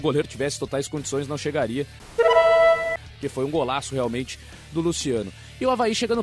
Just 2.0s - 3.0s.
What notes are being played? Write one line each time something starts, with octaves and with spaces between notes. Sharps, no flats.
A#4
E5
B5
E5